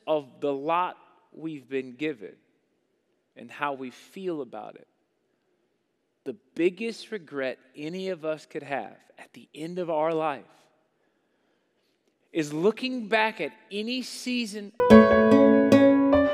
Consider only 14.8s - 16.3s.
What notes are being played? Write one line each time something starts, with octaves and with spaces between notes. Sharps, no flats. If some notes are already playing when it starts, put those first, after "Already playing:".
Already playing: B4
A3 C#5
C#5
C#4
C#4
D5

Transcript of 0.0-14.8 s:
of the lot we've been given and how we feel about it, the biggest regret any of us could have at the end of our life is looking back at any season